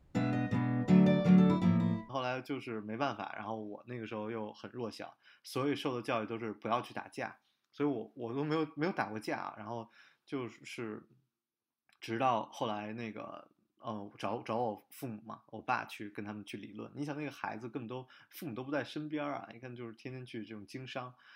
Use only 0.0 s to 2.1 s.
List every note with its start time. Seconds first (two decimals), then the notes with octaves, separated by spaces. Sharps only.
0.15 B2 G#3 B3 D4 E5
0.33 D#5
0.51 B2 G#3 B3 D4
0.88 D3 F#3 A3 D4 E5
1.06 D5
1.24 D3 F#3 A3 D4 A#4
1.38 A4
1.50 E4
1.62 A2 F3 A#3 E4
1.80 E4